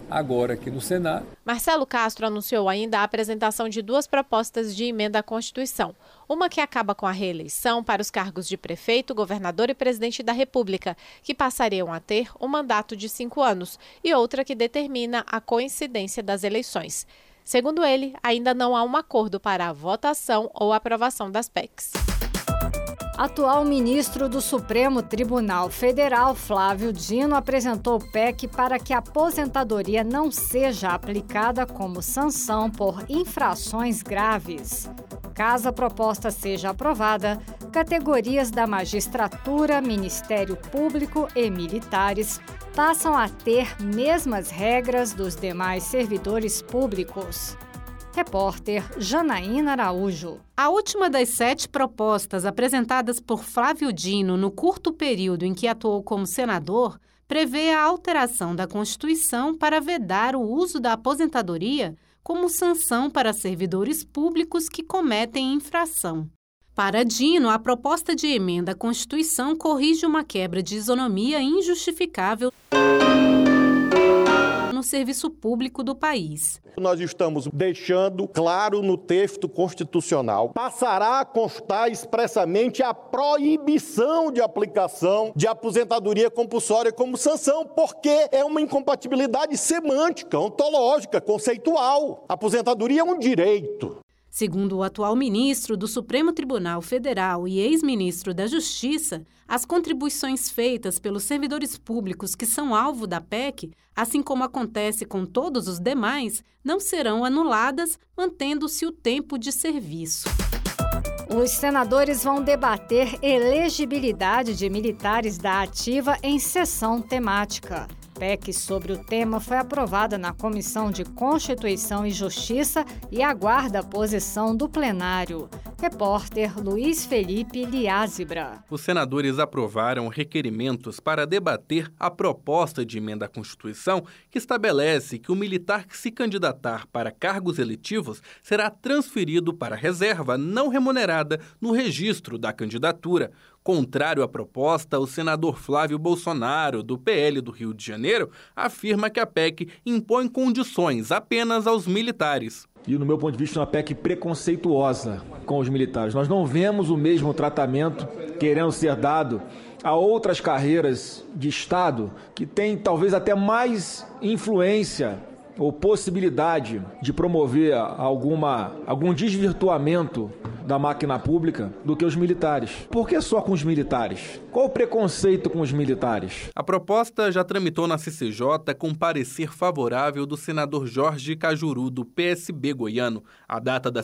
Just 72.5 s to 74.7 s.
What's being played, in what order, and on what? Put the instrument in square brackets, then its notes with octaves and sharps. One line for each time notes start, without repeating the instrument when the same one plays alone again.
[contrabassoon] C#3 [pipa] D4 C5
[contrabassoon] F1 [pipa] C4 D#5
[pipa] D5
[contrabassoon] F#3 [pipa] C#4 E4
[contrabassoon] E1 [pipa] G3 A#4 D#5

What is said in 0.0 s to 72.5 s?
agora aqui no Senado. Marcelo Castro anunciou ainda a apresentação de duas propostas de emenda à Constituição. Uma que acaba com a reeleição para os cargos de prefeito, governador e presidente da República, que passariam a ter um mandato de cinco anos, e outra que determina a coincidência das eleições. Segundo ele, ainda não há um acordo para a votação ou aprovação das PECs. Atual ministro do Supremo Tribunal Federal, Flávio Dino, apresentou o PEC para que a aposentadoria não seja aplicada como sanção por infrações graves. Caso a proposta seja aprovada, categorias da magistratura, Ministério Público e militares passam a ter mesmas regras dos demais servidores públicos. Repórter Janaína Araújo. A última das sete propostas apresentadas por Flávio Dino no curto período em que atuou como senador prevê a alteração da Constituição para vedar o uso da aposentadoria como sanção para servidores públicos que cometem infração. Para Dino, a proposta de emenda à Constituição corrige uma quebra de isonomia injustificável